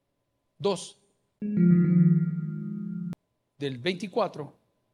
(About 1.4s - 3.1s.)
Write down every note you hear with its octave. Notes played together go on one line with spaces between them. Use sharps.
G#3
F3
D#3
F3